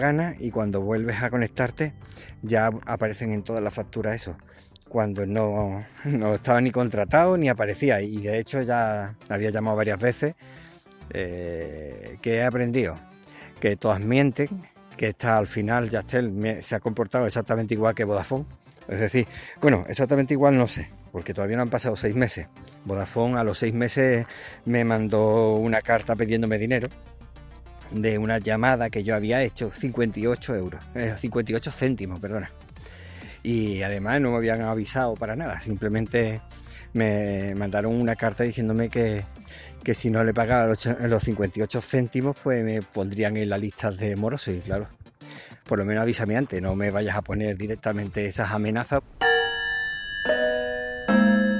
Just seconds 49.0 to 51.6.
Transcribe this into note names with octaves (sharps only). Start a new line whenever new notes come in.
A#4 F#5 G5 G#6 A6 F#7
B3 D#5
G#3 A#3 D#4 E4 C5 G#6